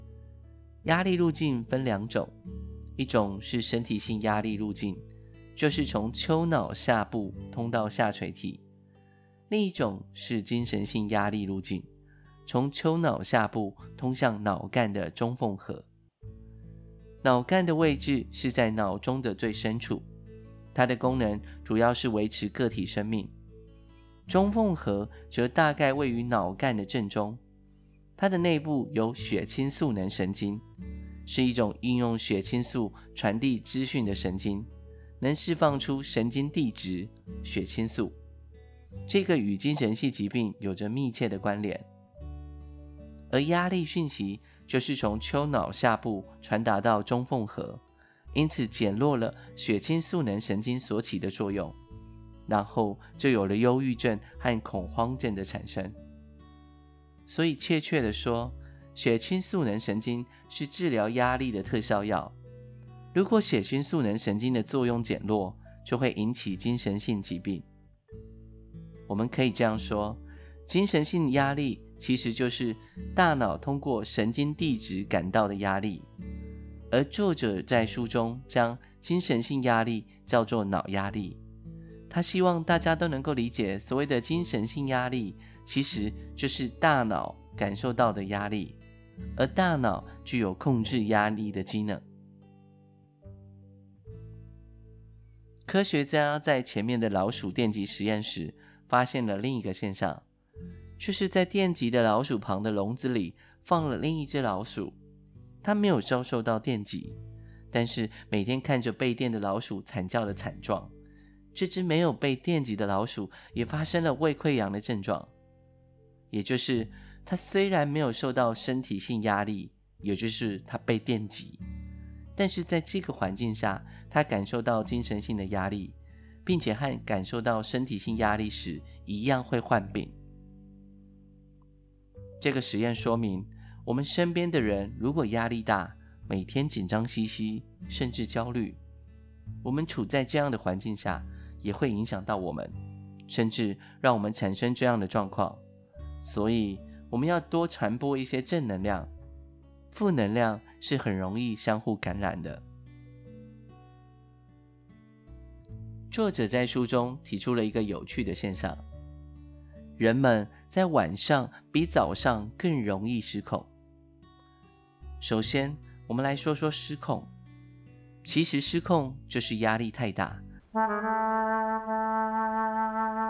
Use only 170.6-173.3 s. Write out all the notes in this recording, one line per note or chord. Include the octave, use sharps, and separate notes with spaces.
A3
G#3
A3
A3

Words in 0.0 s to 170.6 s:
压力路径分两种，一种是身体性压力路径，就是从丘脑下部通到下垂体；另一种是精神性压力路径，从丘脑下部通向脑干的中缝合。脑干的位置是在脑中的最深处，它的功能主要是维持个体生命。中缝合则大概位于脑干的正中，它的内部有血清素能神经，是一种应用血清素传递资讯的神经，能释放出神经递质血清素。这个与精神性疾病有着密切的关联。而压力讯息就是从丘脑下部传达到中缝合，因此减弱了血清素能神经所起的作用。然后就有了忧郁症和恐慌症的产生。所以，确切的说，血清素能神经是治疗压力的特效药。如果血清素能神经的作用减弱，就会引起精神性疾病。我们可以这样说：精神性压力其实就是大脑通过神经递质感到的压力。而作者在书中将精神性压力叫做脑压力。他希望大家都能够理解，所谓的精神性压力，其实就是大脑感受到的压力，而大脑具有控制压力的机能。科学家在前面的老鼠电击实验时，发现了另一个现象，就是在电极的老鼠旁的笼子里放了另一只老鼠，它没有遭受到电击，但是每天看着被电的老鼠惨叫的惨状。这只没有被电击的老鼠也发生了胃溃疡的症状，也就是它虽然没有受到身体性压力，也就是它被电击，但是在这个环境下，它感受到精神性的压力，并且和感受到身体性压力时一样会患病。这个实验说明，我们身边的人如果压力大，每天紧张兮兮，甚至焦虑，我们处在这样的环境下。也会影响到我们，甚至让我们产生这样的状况。所以，我们要多传播一些正能量，负能量是很容易相互感染的。作者在书中提出了一个有趣的现象：人们在晚上比早上更容易失控。首先，我们来说说失控。其实，失控就是压力太大。